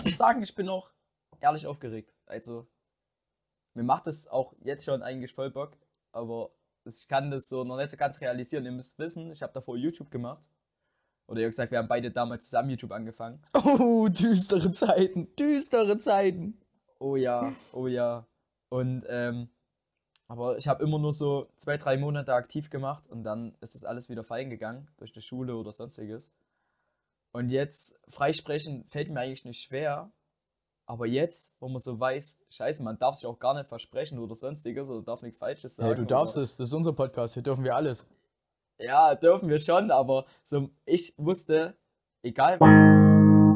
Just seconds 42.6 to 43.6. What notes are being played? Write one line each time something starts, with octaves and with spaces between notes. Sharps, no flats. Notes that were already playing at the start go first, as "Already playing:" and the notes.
G#2 D#3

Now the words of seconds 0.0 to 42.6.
muss sagen, ich bin auch ehrlich aufgeregt. Also, mir macht es auch jetzt schon eigentlich voll Bock, aber ich kann das so noch nicht so ganz realisieren. Ihr müsst wissen, ich habe davor YouTube gemacht. Oder ihr habt gesagt, wir haben beide damals zusammen YouTube angefangen. Oh, düstere Zeiten. Düstere Zeiten. Oh ja, oh ja. Und, ähm, aber ich habe immer nur so zwei, drei Monate aktiv gemacht und dann ist das alles wieder fallen gegangen durch die Schule oder sonstiges. Und jetzt freisprechen fällt mir eigentlich nicht schwer. Aber jetzt, wo man so weiß, scheiße, man darf sich auch gar nicht versprechen oder sonstiges oder darf nichts Falsches sagen. Ja, du darfst es. Das ist unser Podcast. Hier dürfen wir alles. Ja, dürfen wir schon, aber so, ich wusste, egal